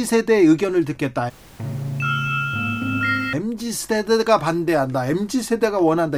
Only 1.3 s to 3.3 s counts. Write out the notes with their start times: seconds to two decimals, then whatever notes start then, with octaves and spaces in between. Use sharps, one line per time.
1.60 A2 C#3
2.00 E6 F6 E7
2.53 G#2 A#3
2.82 G#2 B3 C4
3.01 F6 A#6 C7